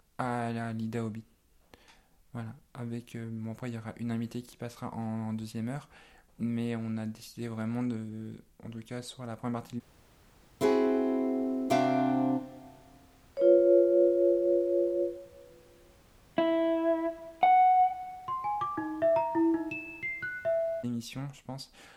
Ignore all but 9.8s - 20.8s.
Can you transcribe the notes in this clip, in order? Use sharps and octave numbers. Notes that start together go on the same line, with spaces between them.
C4 E4 F#4 G#4
C3 C4 D4 F#4 E5 F5
F4 B4 C#5
E4
F#5
C6
G#5
D6
D#4
E5
A#5
E4
D#4
E7
C7
F#6
E5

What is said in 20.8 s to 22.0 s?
l'émission, je pense,